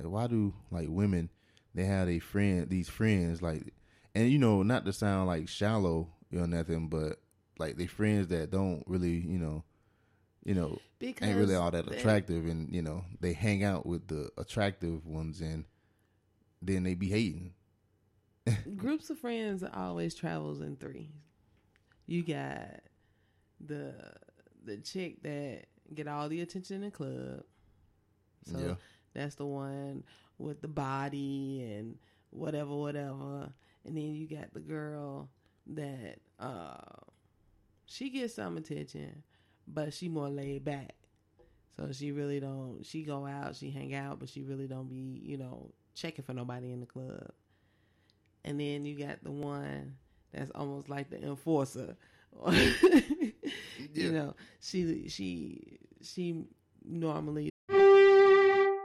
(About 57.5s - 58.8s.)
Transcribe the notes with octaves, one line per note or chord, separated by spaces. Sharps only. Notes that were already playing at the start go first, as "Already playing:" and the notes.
G4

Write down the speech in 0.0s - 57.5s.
why do like women they have a friend these friends like and you know, not to sound like shallow, you know, nothing, but like they friends that don't really, you know, you know, ain't really all that they- attractive and, you know, they hang out with the attractive ones and then they be hating. Groups of friends always travels in threes. You got the the chick that get all the attention in the club. So Yeah. that's the one with the body and whatever, whatever. And then you got the girl that uh she gets some attention, but she more laid back. So she really don't she go out, she hang out, but she really don't be, you know, checking for nobody in the club. And then you got the one that's almost like the enforcer. You know, she she she normally